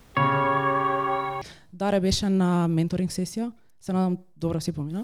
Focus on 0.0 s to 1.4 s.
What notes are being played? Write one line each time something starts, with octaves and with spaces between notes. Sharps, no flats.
C#3 G4 C#5